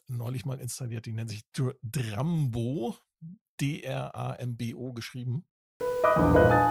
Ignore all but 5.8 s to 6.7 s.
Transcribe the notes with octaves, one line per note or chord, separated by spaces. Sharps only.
B4
D#5 B5 D6 D#6 F#6
A#1 E2
G1 A#2 B4 C5 D#5 F#6
G#5 A5 D#6 A6